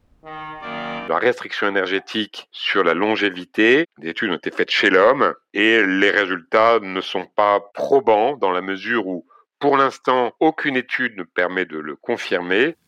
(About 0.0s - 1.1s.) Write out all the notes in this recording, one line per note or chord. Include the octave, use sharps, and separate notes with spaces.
D#3
F#2 D#3 A#3 D5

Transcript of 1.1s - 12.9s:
la restriction énergétique sur la longévité. Des études ont été faites chez l'homme et les résultats ne sont pas probants dans la mesure où pour l'instant, aucune étude ne permet de le confirmer.